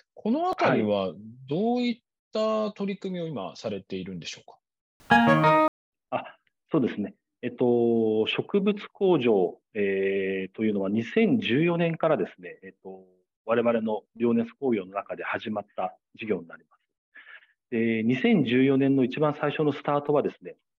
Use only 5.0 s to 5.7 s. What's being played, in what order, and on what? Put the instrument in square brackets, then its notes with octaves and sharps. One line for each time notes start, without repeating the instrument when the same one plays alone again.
[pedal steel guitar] A#3 [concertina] G#5
[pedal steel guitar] D#3 [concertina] C#5
[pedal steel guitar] D#4 [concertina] A#4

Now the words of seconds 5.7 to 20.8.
あそうですね。えっと、植物工場、えー、というのは2014年からですね、えっと、我々の情熱工業の中で始まった事業になります。で、2014年の一番最初のスタートはですね、